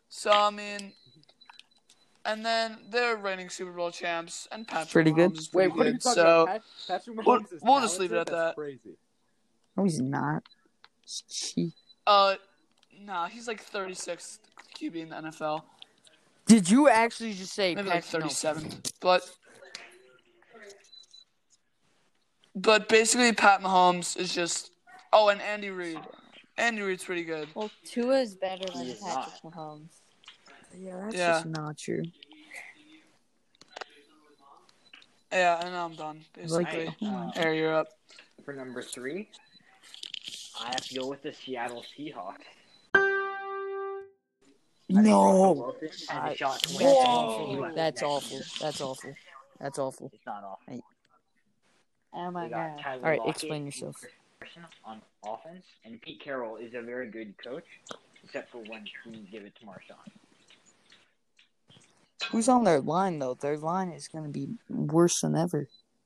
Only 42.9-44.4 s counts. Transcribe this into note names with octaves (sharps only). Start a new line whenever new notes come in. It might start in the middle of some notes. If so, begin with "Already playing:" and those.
G4 G6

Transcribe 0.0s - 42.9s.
So, I mean. And then they're reigning Super Bowl champs, and Patrick Pretty good. Mahomes is Wait, pretty what are you good. talking So, about? Pat- Patrick Mahomes we'll- is we'll just leave it at That's that. Crazy. No, he's not. She. uh, Nah, he's like 36 QB in the NFL. Did you actually just say Maybe Patrick Mahomes? 37. But but basically, Pat Mahomes is just. Oh, and Andy Reid. Andy Reid's pretty good. Well, Tua is better than He is Patrick Mahomes. Yeah, that's Yeah. just not true. Yeah, and I'm done. Like, Basically, uh, Air, you're up. For number three, I have to go with the Seattle Seahawks.